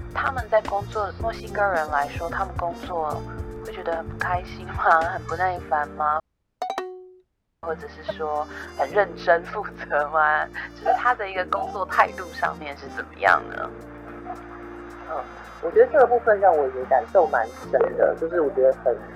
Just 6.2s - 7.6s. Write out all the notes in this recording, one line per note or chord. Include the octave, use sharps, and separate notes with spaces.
F#5
G5
F#4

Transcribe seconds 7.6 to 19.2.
或者是说很认真负责吗？就是他的一个工作态度上面是怎么样呢？嗯，我觉得这个部分让我也感受蛮深的，就是我觉得很